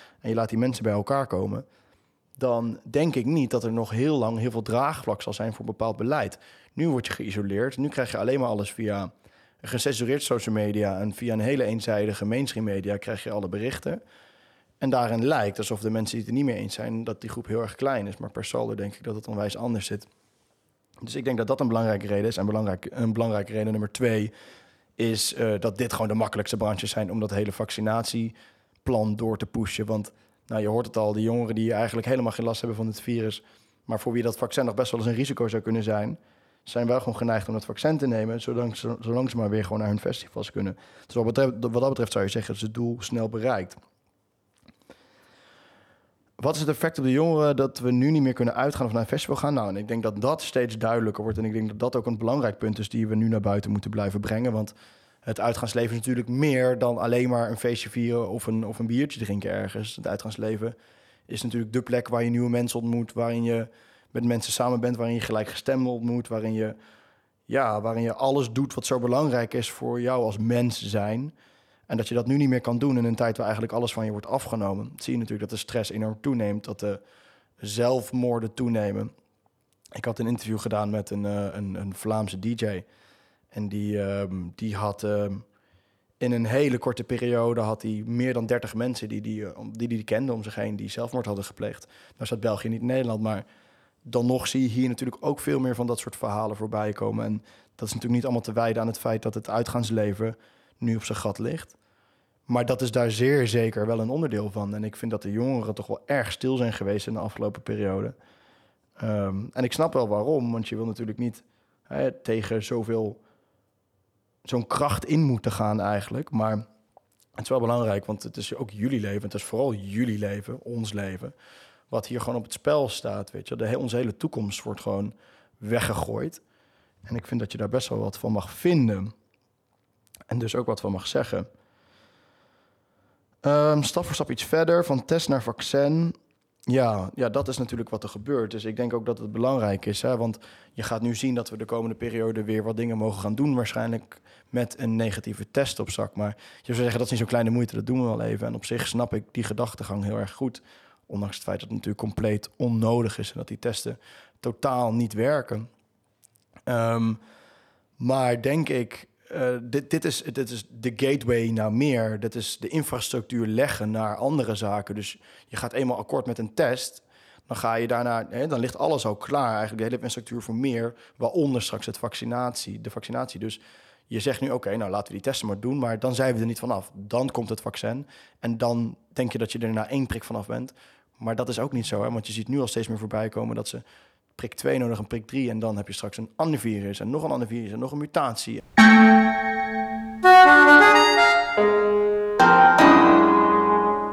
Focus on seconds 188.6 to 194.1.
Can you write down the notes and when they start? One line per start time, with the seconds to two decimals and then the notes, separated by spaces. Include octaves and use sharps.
188.77 A3 G5 G#6 A#6 C#7
190.24 F#4
190.45 D4
190.66 D4
190.80 G#4
190.94 A#5
191.17 F5
191.57 G#3
192.40 F3 C4 A#4
192.78 F#2 G3 G#3 C#4 D4 E4 D#5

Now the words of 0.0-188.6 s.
en je laat die mensen bij elkaar komen, dan denk ik niet dat er nog heel lang heel veel draagvlak zal zijn voor bepaald beleid. Nu word je geïsoleerd, nu krijg je alleen maar alles via gecensureerd social media en via een hele eenzijdige mainstream media krijg je alle berichten. En daarin lijkt alsof de mensen die het er niet mee eens zijn, dat die groep heel erg klein is. Maar per saldo denk ik dat het onwijs anders zit. Dus ik denk dat dat een belangrijke reden is. En belangrijk, een belangrijke reden nummer twee is uh, dat dit gewoon de makkelijkste branches zijn om dat hele vaccinatieplan door te pushen. Want nou, je hoort het al, die jongeren die eigenlijk helemaal geen last hebben van het virus, maar voor wie dat vaccin nog best wel eens een risico zou kunnen zijn, zijn wel gewoon geneigd om het vaccin te nemen, zolang ze, zolang ze maar weer gewoon naar hun festivals kunnen. Dus wat, betreft, wat dat betreft zou je zeggen, dat ze het doel snel bereikt. Wat is het effect op de jongeren dat we nu niet meer kunnen uitgaan of naar een festival gaan? Nou, en ik denk dat dat steeds duidelijker wordt. En ik denk dat dat ook een belangrijk punt is die we nu naar buiten moeten blijven brengen. Want het uitgaansleven is natuurlijk meer dan alleen maar een feestje vieren of een, of een biertje drinken ergens. Het uitgaansleven is natuurlijk de plek waar je nieuwe mensen ontmoet, waarin je met mensen samen bent, waarin je gelijkgestemden ontmoet, waarin je, ja, waarin je alles doet wat zo belangrijk is voor jou als mens zijn. En dat je dat nu niet meer kan doen in een tijd waar eigenlijk alles van je wordt afgenomen. Zie je natuurlijk dat de stress enorm toeneemt, dat de zelfmoorden toenemen. Ik had een interview gedaan met een, uh, een, een, Vlaamse DJ. En die, uh, die had uh, in een hele korte periode had hij meer dan 30 mensen die die, eh, die, die, kende om zich heen, die zelfmoord hadden gepleegd. Nou staat België niet in Nederland, maar dan nog zie je hier natuurlijk ook veel meer van dat soort verhalen voorbij komen. En dat is natuurlijk niet allemaal te wijden aan het feit dat het uitgaansleven nu op zijn gat ligt. Maar dat is daar zeer zeker wel een onderdeel van. En ik vind dat de jongeren toch wel erg stil zijn geweest in de afgelopen periode. Um, en ik snap wel waarom, want je wil natuurlijk niet tegen zoveel, zo'n kracht in moeten gaan eigenlijk. Maar het is wel belangrijk, want het is ook jullie leven. Het is vooral jullie leven, ons leven, wat hier gewoon op het spel staat. Weet je, onze hele toekomst wordt gewoon weggegooid. En ik vind dat je daar best wel wat van mag vinden. En dus ook wat van mag zeggen. Um, stap voor stap iets verder, van test naar vaccin. Ja, ja, dat is natuurlijk wat er gebeurt. Dus ik denk ook dat het belangrijk is. Hè? Want je gaat nu zien dat we de komende periode weer wat dingen mogen gaan doen. Waarschijnlijk met een negatieve test op zak. Maar je zou zeggen, dat is niet zo'n kleine moeite, dat doen we wel even. En op zich snap ik die gedachtegang heel erg goed. Ondanks het feit dat het natuurlijk compleet onnodig is en dat die testen totaal niet werken. Um, maar denk ik uh, dit, dit, is, dit is de gateway naar meer. Dit is de infrastructuur leggen naar andere zaken. Dus je gaat eenmaal akkoord met een test. Dan ga je daarna, hè, dan ligt alles al klaar. Eigenlijk de hele infrastructuur voor meer. Waaronder straks het vaccinatie, de vaccinatie. Dus je zegt nu, oké, nou laten we die testen maar doen. Maar dan zijn we er niet vanaf. Dan komt het vaccin. En dan denk je dat je er na één prik vanaf bent. Maar dat is ook niet zo, hè? want je ziet nu al steeds meer voorbij komen dat ze prik 2 nodig, een prik 3. En dan heb je straks een ander virus en nog een ander virus en nog een mutatie.